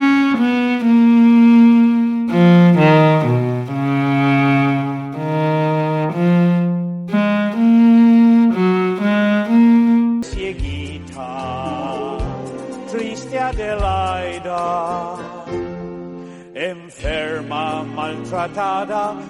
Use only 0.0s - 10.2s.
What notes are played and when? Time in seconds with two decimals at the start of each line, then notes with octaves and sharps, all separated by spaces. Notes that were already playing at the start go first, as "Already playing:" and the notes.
Already playing: C#4
0.38 B3
0.86 A#3
2.30 F3
2.78 D#3
3.26 B2
3.73 C#3
5.17 D#3
6.13 F3
7.10 G#3
7.58 A#3
8.54 F#3
9.01 G#3
9.49 A#3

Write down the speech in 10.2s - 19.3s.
cieguita, triste Adelaida, enferma, maltratada,